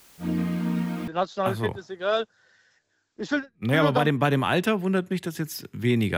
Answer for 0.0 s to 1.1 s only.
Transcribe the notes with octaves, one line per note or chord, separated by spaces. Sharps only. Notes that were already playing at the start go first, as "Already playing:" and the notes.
F2 F3 A#3 D#4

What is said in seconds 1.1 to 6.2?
Nationalität so. ist egal. Ich will, Naja, aber bei dem, bei dem Alter wundert mich das jetzt weniger.